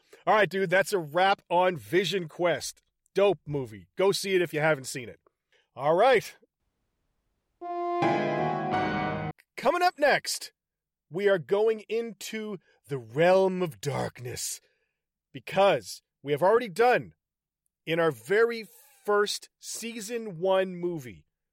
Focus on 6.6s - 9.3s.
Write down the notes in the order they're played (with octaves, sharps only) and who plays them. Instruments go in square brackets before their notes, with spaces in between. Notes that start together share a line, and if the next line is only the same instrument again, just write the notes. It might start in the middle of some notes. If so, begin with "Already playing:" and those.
[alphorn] F4
[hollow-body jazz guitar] D3 G#3 B3 [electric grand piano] E4 G5 G#5
[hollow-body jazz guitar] D#2 [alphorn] F#4
[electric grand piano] C2 G#2 F#5 [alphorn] D#3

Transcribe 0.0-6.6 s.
All right, dude, that's a wrap on Vision Quest. Dope movie. Go see it if you haven't seen it. All right,